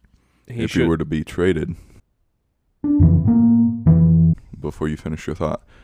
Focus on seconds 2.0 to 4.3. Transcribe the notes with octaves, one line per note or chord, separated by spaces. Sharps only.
D4
F2 C#3 E3
A2 A#3
F2 E3